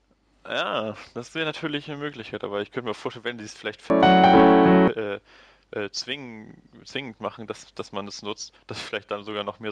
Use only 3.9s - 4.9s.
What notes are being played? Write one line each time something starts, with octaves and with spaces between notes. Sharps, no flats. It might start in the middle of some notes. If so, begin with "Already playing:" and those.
Already playing: F#3 A3 C#4 E4 C#5 D5
F#3 F#5
G5
A3 C#4 E4
F#3